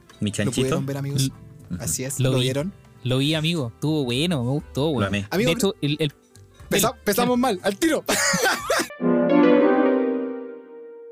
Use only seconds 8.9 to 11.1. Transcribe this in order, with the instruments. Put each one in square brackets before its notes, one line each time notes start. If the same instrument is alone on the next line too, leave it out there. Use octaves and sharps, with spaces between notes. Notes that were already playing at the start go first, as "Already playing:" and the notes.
Already playing: [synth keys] D5
[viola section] F3 G#3 B3
[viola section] F#3 B3 D4 F4 [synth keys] C#5
[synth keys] B4
[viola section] C4 D#4 G4
[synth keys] A#4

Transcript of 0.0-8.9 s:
Mi ¿Lo chanchito. pudieron ver, amigos? Así es, Lo ¿lo, vi. vieron? Lo vi, amigo. Estuvo bueno, me gustó, Lo amé. Amigo, de hecho, el, el Pesa- Pesamos mal, al tiro.